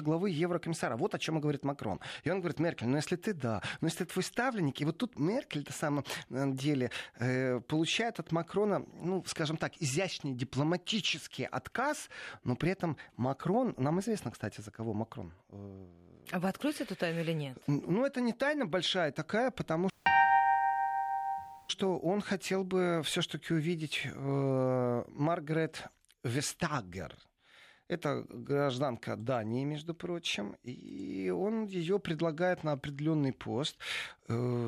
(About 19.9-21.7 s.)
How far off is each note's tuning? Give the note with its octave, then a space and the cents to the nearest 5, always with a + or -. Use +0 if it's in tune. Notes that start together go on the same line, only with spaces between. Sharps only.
G5 +0 A#5 -10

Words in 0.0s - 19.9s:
главы Еврокомиссара. Вот о чем и говорит Макрон. И он говорит, Меркель, ну если ты да, ну если ты твой ставленник, и вот тут Меркель, на самом э, деле, э, получил получает от Макрона, ну, скажем так, изящный дипломатический отказ, но при этом Макрон, нам известно, кстати, за кого Макрон. Э, а вы откроете эту тайну или нет? Ну, это не тайна большая такая, потому